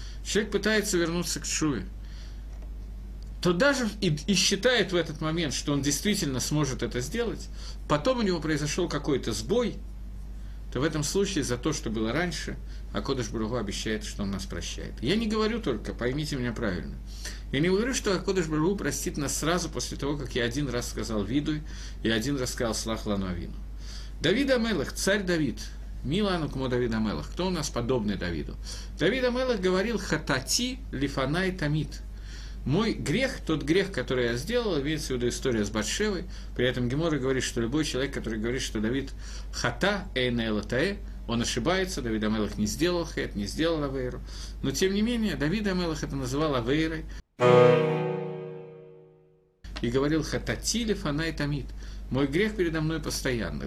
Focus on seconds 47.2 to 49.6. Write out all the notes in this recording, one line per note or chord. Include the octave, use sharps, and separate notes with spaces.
B2 D#3 F#3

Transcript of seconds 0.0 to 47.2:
человек пытается вернуться к Шуве, то даже и, и считает в этот момент, что он действительно сможет это сделать, потом у него произошел какой-то сбой, то в этом случае за то, что было раньше, Акодыш Баругу обещает, что он нас прощает. Я не говорю только, поймите меня правильно, я не говорю, что Акодыш Баругу простит нас сразу после того, как я один раз сказал Виду и один раз сказал Слах Лану Авину. Давид Амелах, царь Давид, Милану кому Давид Амелах, кто у нас подобный Давиду? Давид Амелах говорил «Хатати лифанай тамид». Мой грех, тот грех, который я сделал, имеется в виду история с Батшевой, при этом Гемора говорит, что любой человек, который говорит, что Давид хата эйнелатае, он ошибается, Давид Амелах не сделал хэт, не сделал авейру. Но, тем не менее, Давид Амелах это называл авейрой